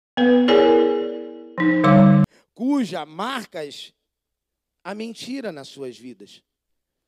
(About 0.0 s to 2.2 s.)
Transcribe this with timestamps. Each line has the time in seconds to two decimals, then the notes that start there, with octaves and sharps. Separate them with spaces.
0.17 B3 B4
0.48 E4 G#4 A#4 C#5 D5 G#5
1.58 F3 D#4
1.84 D3 G3 C#5 D6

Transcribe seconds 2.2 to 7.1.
cuja marcas a mentira nas suas vidas.